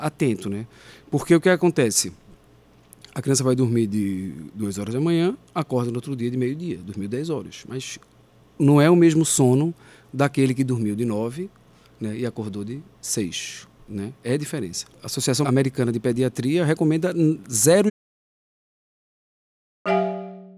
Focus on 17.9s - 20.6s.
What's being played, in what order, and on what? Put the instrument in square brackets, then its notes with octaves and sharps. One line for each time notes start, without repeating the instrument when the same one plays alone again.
[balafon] F#3 G4 D5 E5 F5 G#5